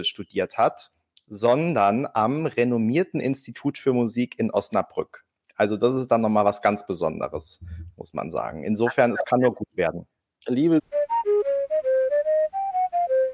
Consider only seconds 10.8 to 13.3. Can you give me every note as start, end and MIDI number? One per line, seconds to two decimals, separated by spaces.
10.93 11.03 74
11.10 11.21 82
11.26 11.41 68
11.44 11.64 73
11.70 11.79 75
11.84 12.08 72
12.10 12.21 74
12.25 12.45 75
12.53 12.71 79
12.73 12.85 78
12.93 13.05 77
13.09 13.23 72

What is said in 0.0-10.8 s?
studiert hat, sondern am renommierten Institut für Musik in Osnabrück. Also das ist dann noch mal was ganz Besonderes, muss man sagen. Insofern, es kann nur gut werden. Liebe